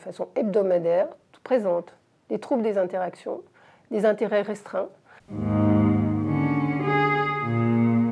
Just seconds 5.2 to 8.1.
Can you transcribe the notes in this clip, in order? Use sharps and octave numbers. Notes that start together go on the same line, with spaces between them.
D#2 G#2
D3 C#4
G#4
A#2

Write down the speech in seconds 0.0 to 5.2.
façon hebdomadaire présentent des troubles des interactions, des intérêts restreints,